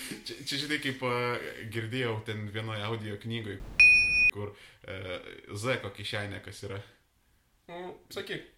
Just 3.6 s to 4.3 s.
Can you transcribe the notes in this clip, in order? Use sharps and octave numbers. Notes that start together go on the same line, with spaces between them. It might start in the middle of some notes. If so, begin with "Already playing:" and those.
D#7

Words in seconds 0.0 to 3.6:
čia, čia, žinai, kaip a, girdėjau ten vienoje audio knygoje,